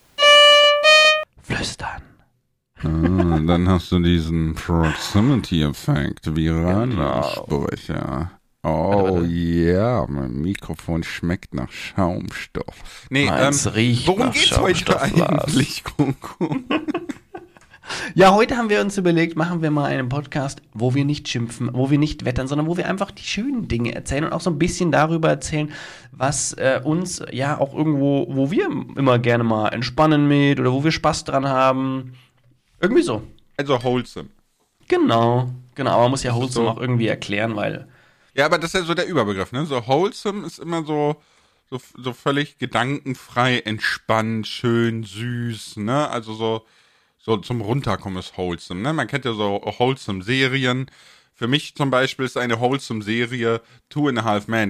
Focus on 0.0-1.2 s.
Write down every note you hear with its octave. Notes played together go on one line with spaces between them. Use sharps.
D5
D#5